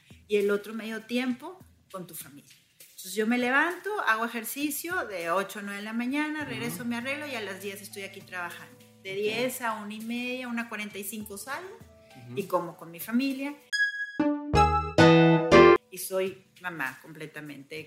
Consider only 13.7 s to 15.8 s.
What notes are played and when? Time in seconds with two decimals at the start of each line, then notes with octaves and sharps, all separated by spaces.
13.73 G#6
14.20 D4
14.53 D#2 G#4 E6
14.98 E3 D#5 F#5 A5
15.52 E2 F4 G4 A4 D5